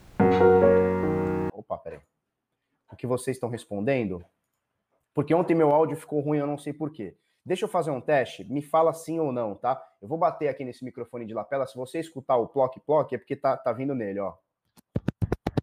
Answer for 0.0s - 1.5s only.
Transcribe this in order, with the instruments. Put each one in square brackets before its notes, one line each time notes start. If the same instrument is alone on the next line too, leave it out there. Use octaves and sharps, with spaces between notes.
[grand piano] F#2 [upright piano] F#4 A#4
[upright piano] F#4 A#4
[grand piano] A#3 [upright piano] A#4 C#5
[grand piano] D#3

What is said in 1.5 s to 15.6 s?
Opa, peraí. O que vocês estão respondendo. Porque ontem meu áudio ficou ruim, eu não sei porquê. Deixa eu fazer um teste, me fala sim ou não, tá? Eu vou bater aqui nesse microfone de lapela. Se você escutar o ploc-ploc, é porque tá, tá vindo nele, ó.